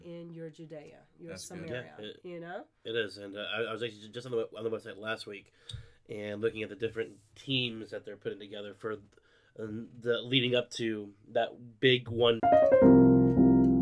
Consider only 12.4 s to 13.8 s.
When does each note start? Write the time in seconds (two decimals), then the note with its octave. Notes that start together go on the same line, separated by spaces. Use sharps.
12.43 F5
12.52 D#5
12.62 C#5
12.72 C5
12.82 C2 C3 F3 A#4
13.37 C2 C3 F3